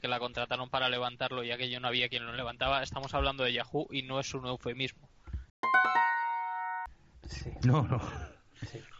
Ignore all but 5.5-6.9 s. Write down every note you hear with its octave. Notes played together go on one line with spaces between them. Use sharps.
C6
F#5
E6
A#5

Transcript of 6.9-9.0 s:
Sí. No, no. Sí.